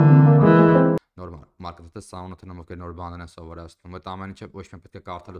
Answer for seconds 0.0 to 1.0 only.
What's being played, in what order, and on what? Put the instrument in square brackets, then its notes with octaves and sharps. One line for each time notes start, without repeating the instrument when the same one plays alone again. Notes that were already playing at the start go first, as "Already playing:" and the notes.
Already playing: [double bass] D3 [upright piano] E3 G3 A#3
[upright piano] C3
A#3
[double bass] E3 [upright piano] G#3
[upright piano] G#3
C4